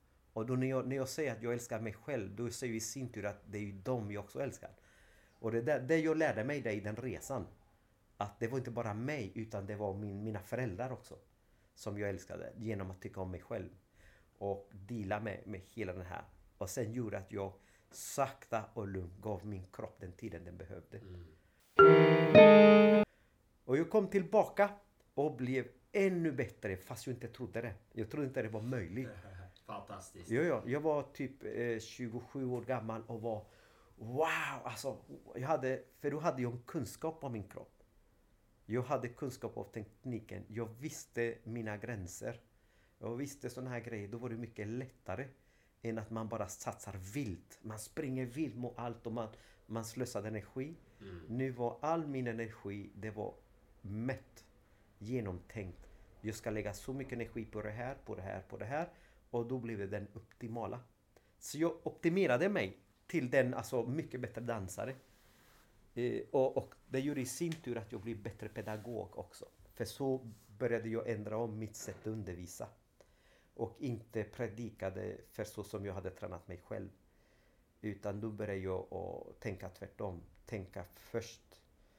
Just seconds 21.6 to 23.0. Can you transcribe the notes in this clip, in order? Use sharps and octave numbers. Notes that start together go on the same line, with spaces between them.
D#3 E3 G4
G#3 A4 D#5